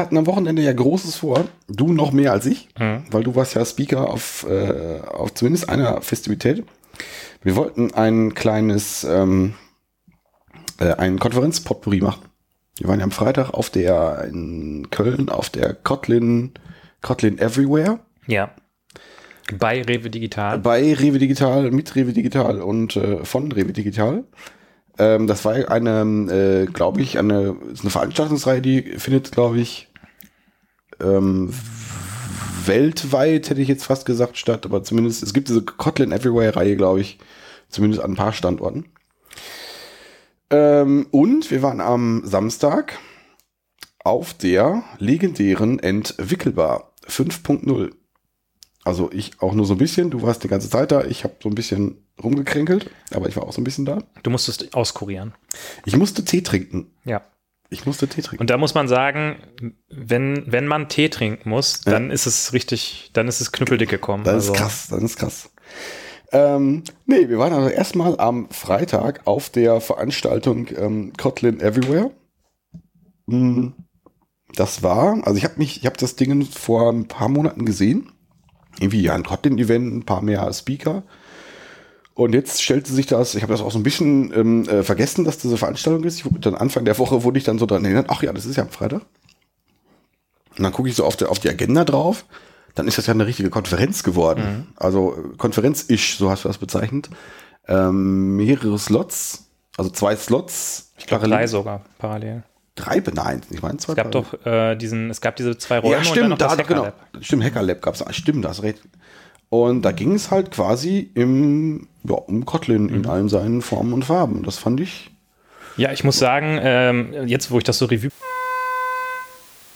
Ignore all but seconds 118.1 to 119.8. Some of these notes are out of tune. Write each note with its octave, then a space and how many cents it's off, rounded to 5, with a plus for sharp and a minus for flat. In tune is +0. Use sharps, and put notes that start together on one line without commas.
C5 -45